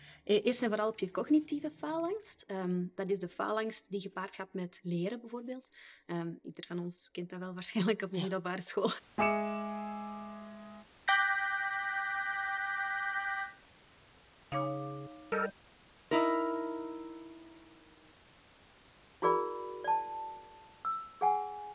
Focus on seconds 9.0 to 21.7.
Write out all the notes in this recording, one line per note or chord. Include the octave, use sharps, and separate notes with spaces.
G#3 G#4 E5 D6 C#7 E7
G5 D6 F#6 G6 A#6 B6
C#3 D#4 C#5 F5 D6
G3 A4 A#4 D#5 G6
D#4 E4 A#4
E4 F#4 G#4 A#4 D5 B5
D5 A5
E6
G#4 F#5 G#5